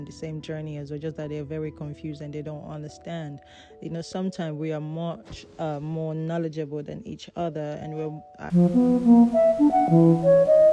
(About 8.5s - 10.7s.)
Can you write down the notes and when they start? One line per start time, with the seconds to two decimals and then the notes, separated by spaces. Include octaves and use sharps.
8.52 F3
8.74 B3
9.05 A#3
9.33 E5
9.59 D4
9.72 F#5
9.90 E3
10.24 C#5
10.47 D#5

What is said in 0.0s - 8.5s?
the same journey as well, just that they're very confused and they don't understand. You know, sometimes we are much uh, more knowledgeable than each other, and we're I